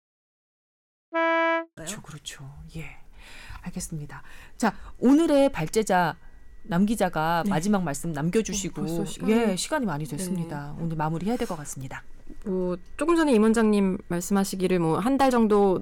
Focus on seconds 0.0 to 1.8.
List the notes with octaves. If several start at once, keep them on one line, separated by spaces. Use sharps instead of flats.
E4